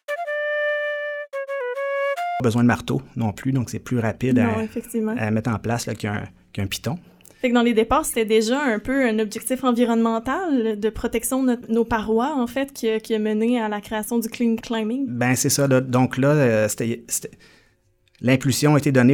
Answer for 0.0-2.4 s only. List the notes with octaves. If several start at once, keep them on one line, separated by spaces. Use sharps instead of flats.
D5
F5
D5
C#5
C#5
B4
C#5
F5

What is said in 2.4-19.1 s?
besoin de marteau non plus, donc c'est plus rapide à, mettre en place qu'un piton. Fait que dans les départs, c'était déjà un peu un objectif environnemental de protection de nos parois, en fait, qui a, qui a, mené à la création du clean climbing. Ben c'est ça. Donc là, euh, c'était, l'impulsion a été donnée